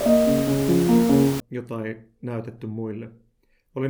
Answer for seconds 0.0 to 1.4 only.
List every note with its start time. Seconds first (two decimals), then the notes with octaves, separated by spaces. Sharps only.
0.01 D5
0.06 A#3 D#5
0.27 C#3
0.47 C#3
0.68 F3
0.89 A#3
1.09 C#3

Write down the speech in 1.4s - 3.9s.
jota ei näytetty muille. Oli